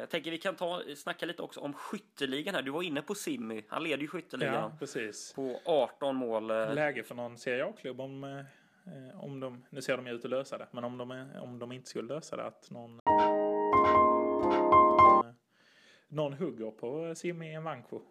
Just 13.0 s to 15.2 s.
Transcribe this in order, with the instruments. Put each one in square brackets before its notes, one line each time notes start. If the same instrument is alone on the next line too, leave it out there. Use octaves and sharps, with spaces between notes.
[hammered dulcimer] D#3 G#3 D#4 G#4 [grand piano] A#5
[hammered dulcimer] G#3 C#4 F4 G#4 [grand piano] C6
[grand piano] C6
C6
[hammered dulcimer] F3 G#3 D#4
[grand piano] C6
C6
[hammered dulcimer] G3 A#3 F4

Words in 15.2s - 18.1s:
Eh, någon hugger på Simi Nwankwo.